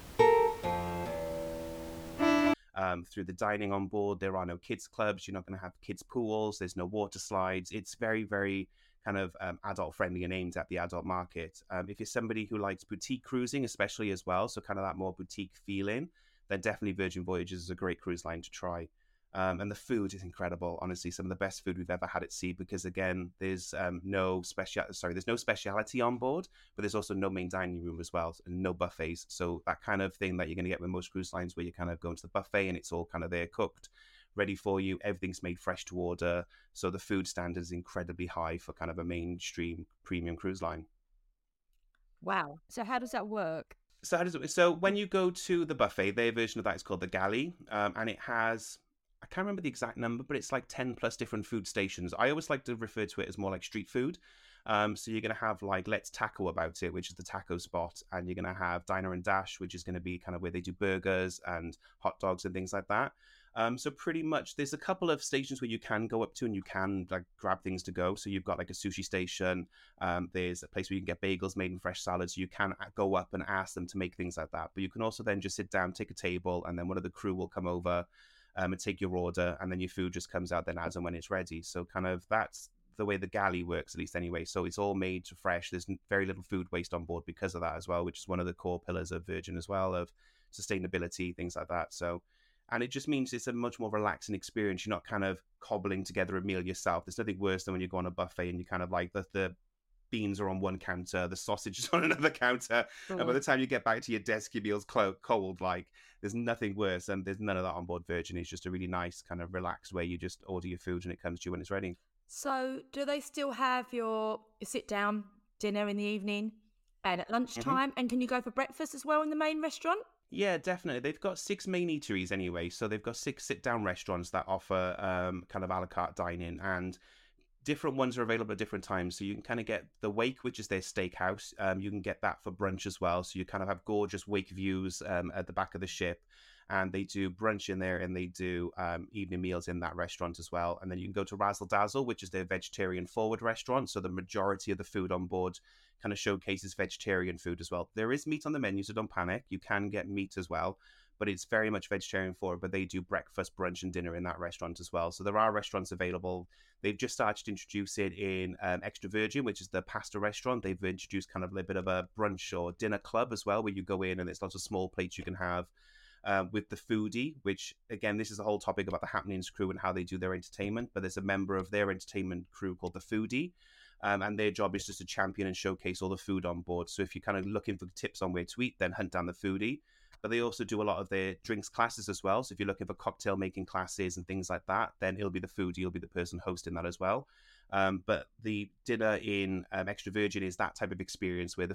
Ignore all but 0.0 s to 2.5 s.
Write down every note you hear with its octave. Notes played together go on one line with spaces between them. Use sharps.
G4 A4 A#4
F2 F3
E2
D4 E4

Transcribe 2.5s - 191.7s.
um, through the dining on board. There are no kids clubs. You're not going to have kids pools. There's no water slides. It's very, very kind of um, adult friendly and aimed at the adult market. Um, if you're somebody who likes boutique cruising, especially as well, so kind of that more boutique feeling, then definitely Virgin Voyages is a great cruise line to try. Um, and the food is incredible. Honestly, some of the best food we've ever had at sea because again, there's um, no special. Sorry, there's no speciality on board, but there's also no main dining room as well, and no buffets. So that kind of thing that you're going to get with most cruise lines, where you kind of go into the buffet and it's all kind of there cooked, ready for you. Everything's made fresh to order, so the food standard is incredibly high for kind of a mainstream premium cruise line. Wow. So how does that work? So how does it? So when you go to the buffet, their version of that is called the galley, um, and it has I can't remember the exact number, but it's like 10 plus different food stations. I always like to refer to it as more like street food. Um, so you're going to have like Let's Taco About It, which is the taco spot, and you're going to have Diner and Dash, which is going to be kind of where they do burgers and hot dogs and things like that. Um, so pretty much, there's a couple of stations where you can go up to and you can like grab things to go. So you've got like a sushi station. Um, there's a place where you can get bagels made and fresh salads. You can go up and ask them to make things like that. But you can also then just sit down, take a table, and then one of the crew will come over um, and take your order, and then your food just comes out then as and when it's ready. So kind of that's the way the galley works, at least anyway. So it's all made to fresh. There's very little food waste on board because of that as well, which is one of the core pillars of Virgin as well of sustainability, things like that. So, and it just means it's a much more relaxing experience. You're not kind of cobbling together a meal yourself. There's nothing worse than when you go on a buffet and you kind of like the, the beans are on one counter, the sausage is on another counter, and by the time you get back to your desk, your meal's cold. Like there's nothing worse, and there's none of that on board Virgin. It's just a really nice kind of relaxed way. You just order your food and it comes to you when it's ready. So, do they still have your, your sit down dinner in the evening and at lunchtime? Mm-hmm. And can you go for breakfast as well in the main restaurant? Yeah, definitely. They've got six main eateries anyway, so they've got six sit-down restaurants that offer um, kind of a la carte dining, and different ones are available at different times. So you can kind of get the Wake, which is their steakhouse. Um, you can get that for brunch as well. So you kind of have gorgeous Wake views um, at the back of the ship. And they do brunch in there and they do um, evening meals in that restaurant as well. And then you can go to Razzle Dazzle, which is their vegetarian forward restaurant. So the majority of the food on board kind of showcases vegetarian food as well. There is meat on the menu, so don't panic. You can get meat as well but it's very much vegetarian forward. But they do breakfast, brunch, and dinner in that restaurant as well. So there are restaurants available. They've just started to introduce it in um, Extra Virgin, which is the pasta restaurant. They've introduced kind of a bit of a brunch or dinner club as well, where you go in and there's lots of small plates you can have. Uh, with the foodie, which again, this is a whole topic about the happenings crew and how they do their entertainment. But there's a member of their entertainment crew called the foodie, um, and their job is just to champion and showcase all the food on board. So if you're kind of looking for tips on where to eat, then hunt down the foodie but they also do a lot of their drinks classes as well. So if you're looking for cocktail making classes and things like that, then it'll be the foodie, you'll be the person hosting that as well. Um, but the dinner in um, Extra Virgin is that type of experience where the